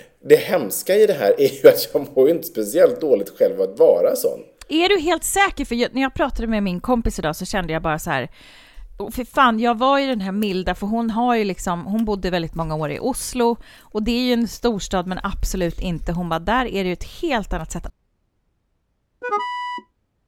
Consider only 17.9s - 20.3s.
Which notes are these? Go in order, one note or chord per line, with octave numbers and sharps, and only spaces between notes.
B4
G#4
B5